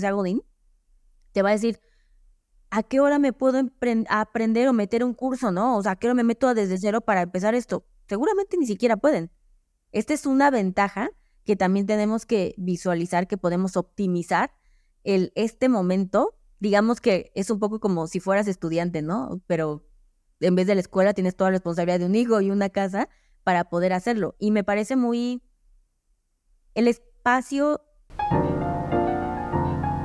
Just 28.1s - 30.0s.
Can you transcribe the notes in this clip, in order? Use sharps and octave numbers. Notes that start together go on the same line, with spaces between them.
G#5
F#1 F2 D#3 F#3 D4 A#5
F5
F2 F3 A#3 D4 F5
F#5
F#5
G#5
F1 F2 D3 A#5
G#5